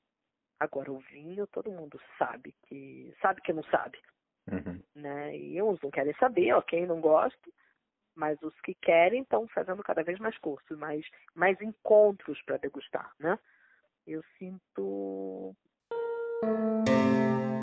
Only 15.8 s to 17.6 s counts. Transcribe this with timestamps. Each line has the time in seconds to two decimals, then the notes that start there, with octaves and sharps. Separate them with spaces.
15.91 A#4
16.43 A3
16.86 C3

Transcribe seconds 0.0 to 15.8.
Agora, o vinho, todo mundo sabe que sabe que não sabe. Uhum. Né? E uns não querem saber, ok, não gosto, mas os que querem estão fazendo cada vez mais cursos, mais, mais encontros para degustar, né? Eu sinto